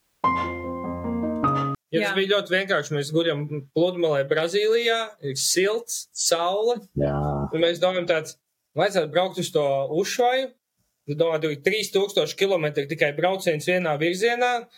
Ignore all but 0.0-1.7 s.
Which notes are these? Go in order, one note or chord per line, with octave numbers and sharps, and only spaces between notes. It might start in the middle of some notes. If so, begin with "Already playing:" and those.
F2 C6
F3
C4
F2
A#3
D#4
C#3 D#6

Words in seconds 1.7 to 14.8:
Ja tas jā. bija ļoti vienkārši. Mēs guļam pludmalē Brazīlijā, ir silts, saule. Jā. Un mēs domājam, tāds, vajadzētu braukt uz to uzšvaju. Es domāju, tur ir 3000 km tikai brauciens vienā virzienā,